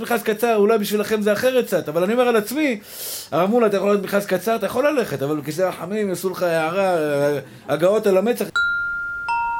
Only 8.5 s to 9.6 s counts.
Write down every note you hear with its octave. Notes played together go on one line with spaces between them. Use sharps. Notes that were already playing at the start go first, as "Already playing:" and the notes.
F6
A#5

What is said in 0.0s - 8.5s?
מכנס קצר, אולי בשבילכם זה אחרת קצת, אבל אני אומר על עצמי, ארמולה, אתה יכול ללכת מכנס קצר, אתה יכול ללכת, אבל בכיסא החמים יעשו לך הערה, הגאות על המצח